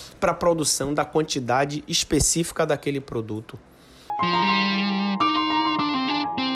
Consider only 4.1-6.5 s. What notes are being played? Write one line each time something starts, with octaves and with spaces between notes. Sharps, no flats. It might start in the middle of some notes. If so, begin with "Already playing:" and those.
Already playing: G#5
F3 C6
A#5
G3
C6
D#4 D6
C6
A#5
C6
D4 D6
C4 C6
D4 G#5
G#5
C4